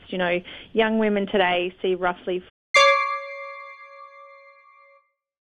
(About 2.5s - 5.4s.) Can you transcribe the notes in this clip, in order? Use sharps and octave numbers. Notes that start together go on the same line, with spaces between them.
C#5 D6 C7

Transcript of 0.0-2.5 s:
You know, young women today see roughly